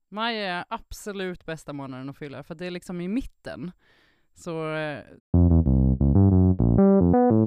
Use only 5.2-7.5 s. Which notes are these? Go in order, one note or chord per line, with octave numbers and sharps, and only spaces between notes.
F2
E2
C2
C#2
G2
F#2
A#1
G3
F2
B3
A2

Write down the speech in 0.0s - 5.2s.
Maj är absolut bästa månaden att fylla, för det är liksom i mitten. Så eh,